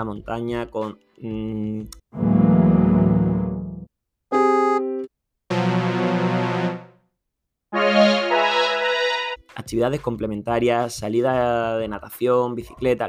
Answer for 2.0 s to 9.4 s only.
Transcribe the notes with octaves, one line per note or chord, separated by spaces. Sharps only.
D2 A2 E3 F#3 G#3 A#3
C4 G4 G#4
B2 F3 F#3
G#3 F4 C#5 D#5 F6
B4 E5 G#5 A#5
B4 A#5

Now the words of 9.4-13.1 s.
actividades complementarias, salida de natación, bicicleta,